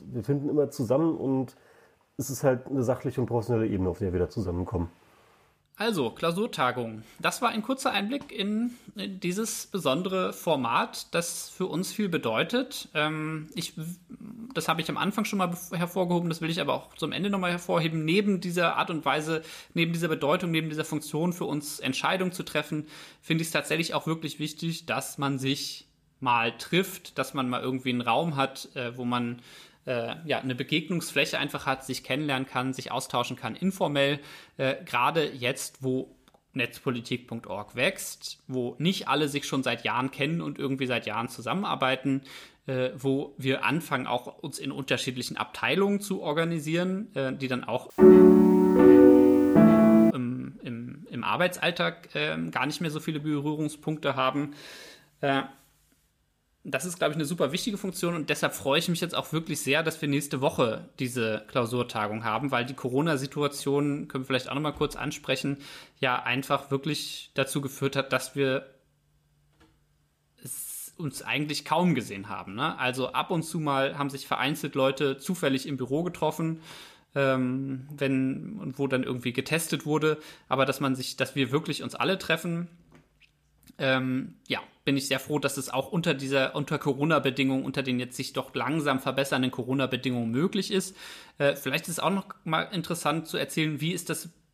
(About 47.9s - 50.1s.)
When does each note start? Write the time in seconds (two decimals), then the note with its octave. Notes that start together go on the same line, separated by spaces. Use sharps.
47.98 F#3 A3 D4 F#4
48.76 B3 D4 F#4
49.55 E3 A3 E4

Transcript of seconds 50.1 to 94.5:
im, im, im Arbeitsalltag äh, gar nicht mehr so viele Berührungspunkte haben. Das ist, glaube ich, eine super wichtige Funktion und deshalb freue ich mich jetzt auch wirklich sehr, dass wir nächste Woche diese Klausurtagung haben, weil die Corona-Situation, können wir vielleicht auch nochmal kurz ansprechen, ja einfach wirklich dazu geführt hat, dass wir uns eigentlich kaum gesehen haben. Ne? Also ab und zu mal haben sich vereinzelt Leute zufällig im Büro getroffen, ähm, wenn und wo dann irgendwie getestet wurde, aber dass man sich, dass wir wirklich uns alle treffen, ähm, ja, bin ich sehr froh, dass es auch unter dieser, unter Corona-Bedingungen, unter den jetzt sich doch langsam verbessernden Corona-Bedingungen möglich ist. Äh, vielleicht ist es auch noch mal interessant zu erzählen, wie ist das